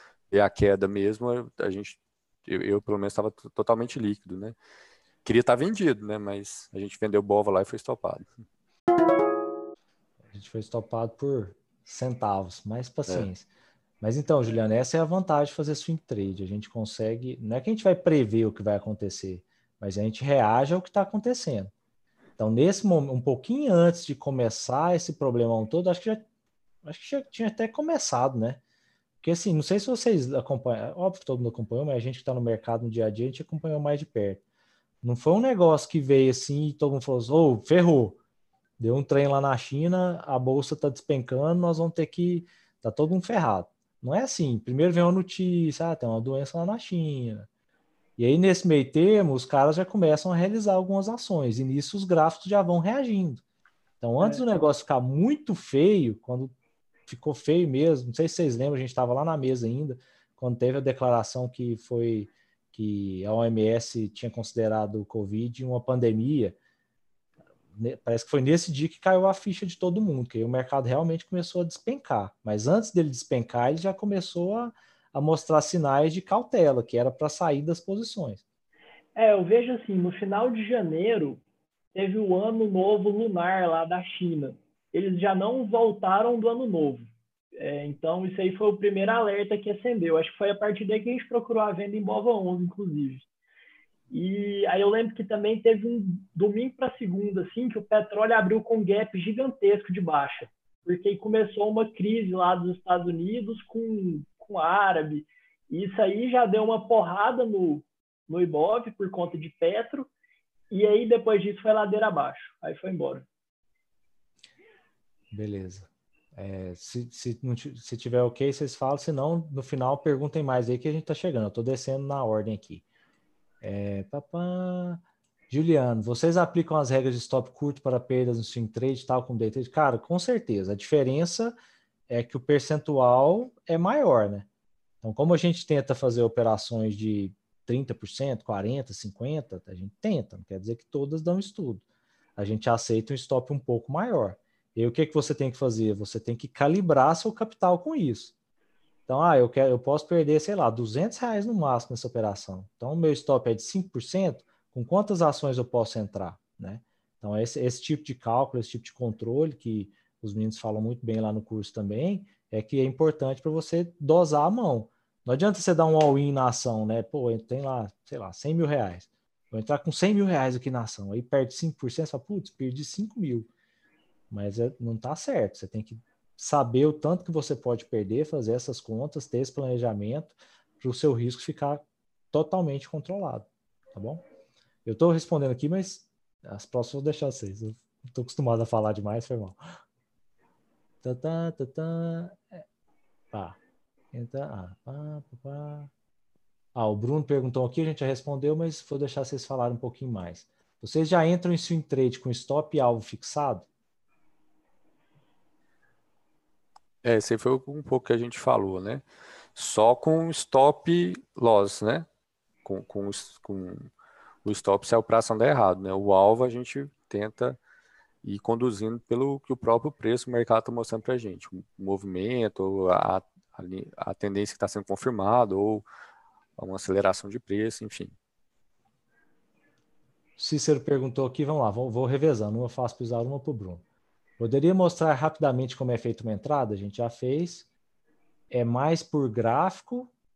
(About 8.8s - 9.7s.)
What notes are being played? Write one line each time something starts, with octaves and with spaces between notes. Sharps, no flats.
F4
E4
C#5
G#4